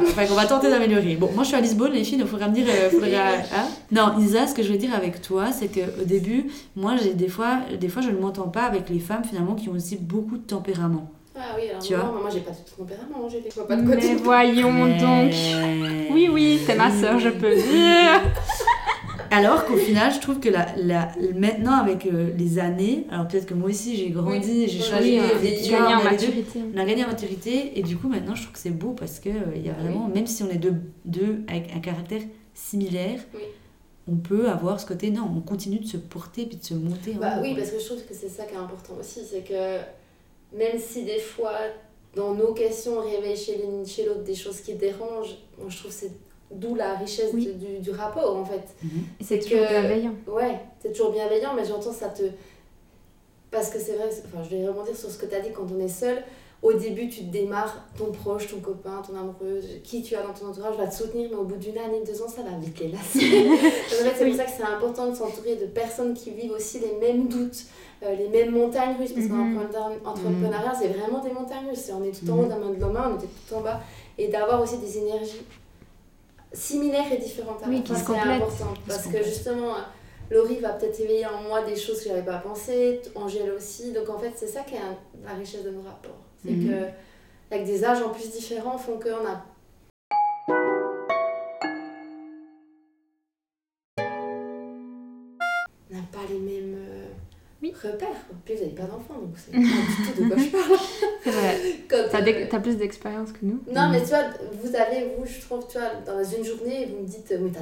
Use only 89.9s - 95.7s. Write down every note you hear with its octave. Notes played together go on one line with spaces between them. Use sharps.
G#5
D#4 F#4 B4
G4
E5 C#6
D#4 G5
B3 G#4 D5
F5